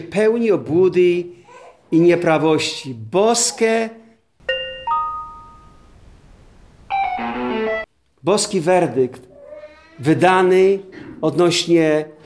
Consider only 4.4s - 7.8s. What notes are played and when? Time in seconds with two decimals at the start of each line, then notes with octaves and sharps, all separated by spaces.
4.49 C5 A#6 F7
4.87 A#5 D#6
6.92 G5
7.04 F#5
7.19 A#2
7.34 B2
7.50 A3
7.67 E5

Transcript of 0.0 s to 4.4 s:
pełni obłudy i nieprawości. Boskie,